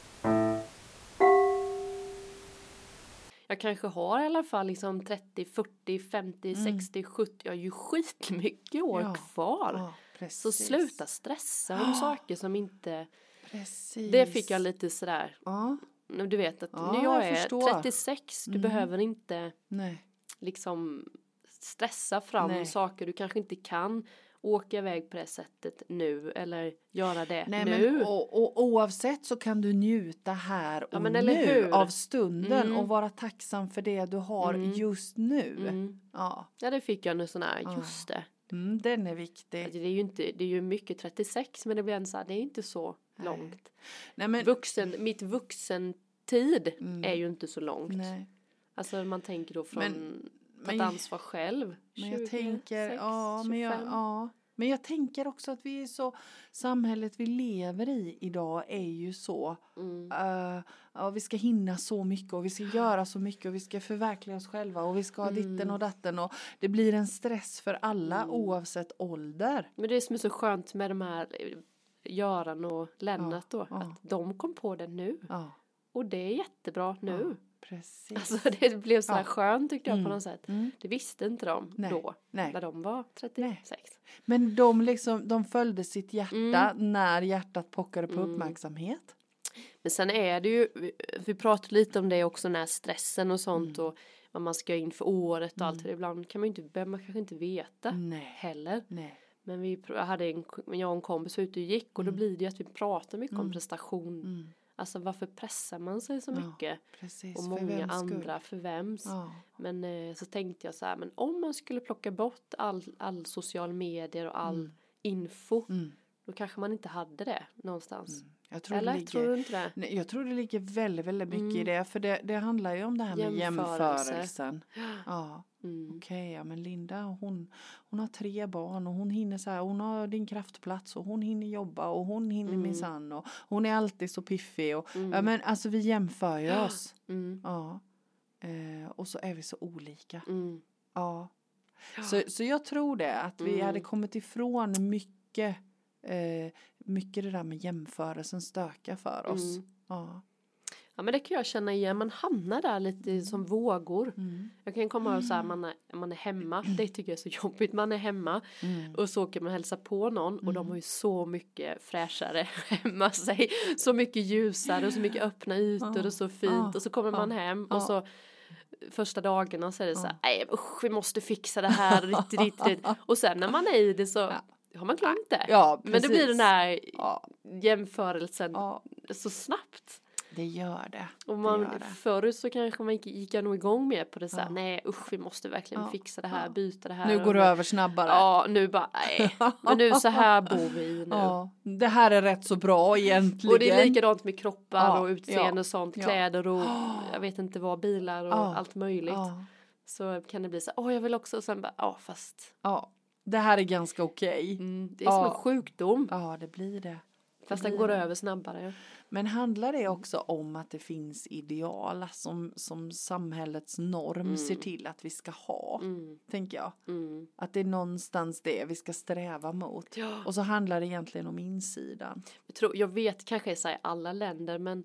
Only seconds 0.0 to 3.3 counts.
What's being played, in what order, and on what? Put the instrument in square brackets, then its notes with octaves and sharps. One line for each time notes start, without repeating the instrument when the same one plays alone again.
[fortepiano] A2
[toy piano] G4 F5 F#5